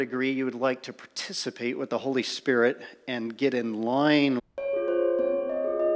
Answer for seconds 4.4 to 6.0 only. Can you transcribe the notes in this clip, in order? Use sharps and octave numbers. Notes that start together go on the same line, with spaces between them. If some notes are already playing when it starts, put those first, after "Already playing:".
C#5
F4 G#4
C5
C4 C#5
D#5
F4 G#4
D#5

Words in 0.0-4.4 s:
degree you would like to participate with the Holy Spirit and get in line